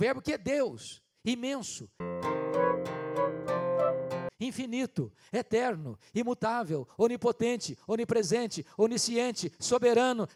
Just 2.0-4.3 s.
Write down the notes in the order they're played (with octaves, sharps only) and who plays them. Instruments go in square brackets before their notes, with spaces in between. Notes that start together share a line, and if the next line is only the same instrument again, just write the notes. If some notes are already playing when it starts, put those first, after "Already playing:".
Already playing: [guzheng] F2
[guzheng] C3 D#3 [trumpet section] A#4 C5
[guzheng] F2 [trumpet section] B4 C#5
[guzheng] C3 D#3
[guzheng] E2 [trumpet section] B4 C#5
[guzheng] C3 F3 [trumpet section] C5 D5
[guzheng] E2 [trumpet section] D5 E5
[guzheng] C3 F3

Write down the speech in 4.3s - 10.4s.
infinito, eterno, imutável, onipotente, onipresente, onisciente, soberano,